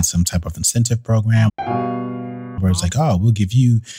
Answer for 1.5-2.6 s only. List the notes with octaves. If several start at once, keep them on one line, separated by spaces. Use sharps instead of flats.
G5
B2 G3 F5 G#5